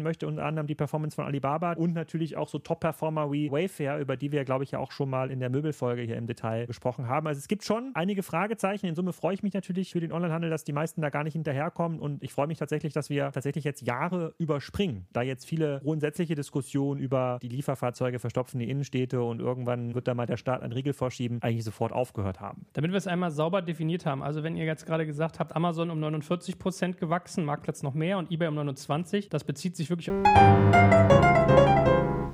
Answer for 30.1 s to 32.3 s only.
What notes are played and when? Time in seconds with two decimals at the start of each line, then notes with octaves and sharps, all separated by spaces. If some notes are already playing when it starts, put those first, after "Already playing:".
Already playing: G3
30.25 G#5
30.35 G#1 G2 G3 G5
30.73 G#1 G2 G3 F5
30.92 E5
31.10 C#2 C#3 E3 G3 C#5
31.22 F5
31.35 E5
31.48 C#2 C#3 E3 G3 C5
31.57 C#5
31.67 G5
31.76 E5
31.86 C#2 C#3 E3 G3 C5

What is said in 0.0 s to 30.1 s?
möchte, unter anderem die Performance von Alibaba und natürlich auch so Top-Performer wie wie Wayfair, über die wir, glaube ich, ja auch schon mal in der Möbelfolge hier im Detail besprochen haben. Also es gibt schon einige Fragezeichen. In Summe freue ich mich natürlich für den Onlinehandel, dass die meisten da gar nicht hinterherkommen. Und ich freue mich tatsächlich, dass wir tatsächlich jetzt Jahre überspringen, da jetzt viele grundsätzliche Diskussionen über die Lieferfahrzeuge verstopfen die Innenstädte und irgendwann wird da mal der Staat einen Riegel vorschieben, eigentlich sofort aufgehört haben. Damit wir es einmal sauber definiert haben, also wenn ihr jetzt gerade gesagt habt, Amazon um 49 Prozent gewachsen, Marktplatz noch mehr und eBay um 29, das bezieht sich wirklich